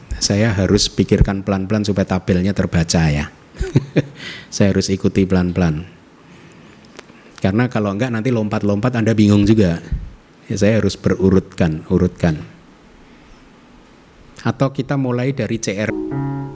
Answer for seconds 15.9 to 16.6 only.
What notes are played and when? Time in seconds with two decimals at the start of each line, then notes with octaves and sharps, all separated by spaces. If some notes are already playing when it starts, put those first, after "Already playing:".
Already playing: G#3 D#4 F#4
16.11 C#3